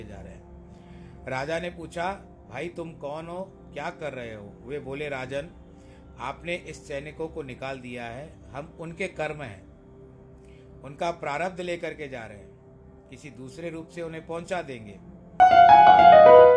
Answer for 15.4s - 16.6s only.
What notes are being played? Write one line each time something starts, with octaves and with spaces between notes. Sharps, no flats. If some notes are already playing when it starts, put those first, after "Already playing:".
Already playing: F#5
F5
G#5
F#5
F5
D#5
B4